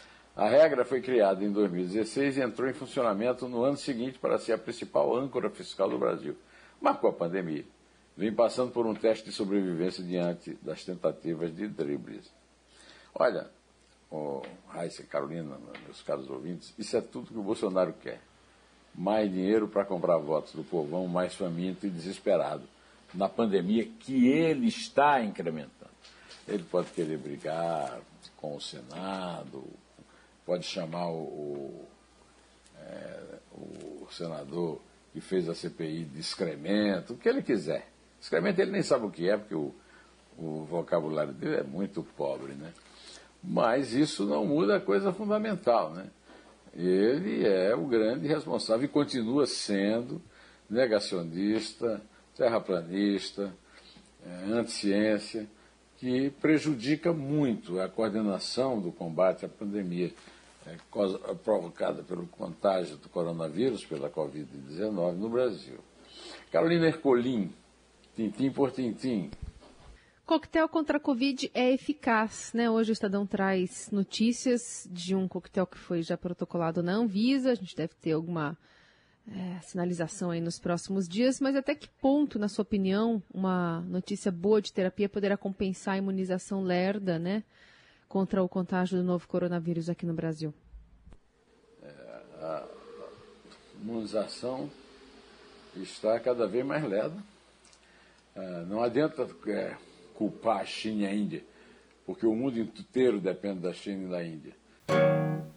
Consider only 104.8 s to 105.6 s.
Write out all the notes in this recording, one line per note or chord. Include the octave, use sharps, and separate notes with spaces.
D#3 F#3 A#3 C#5